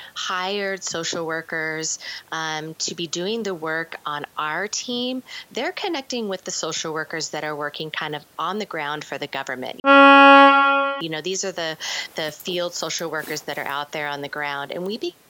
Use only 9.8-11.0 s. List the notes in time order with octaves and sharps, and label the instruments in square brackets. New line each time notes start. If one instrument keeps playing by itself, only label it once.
[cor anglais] C#4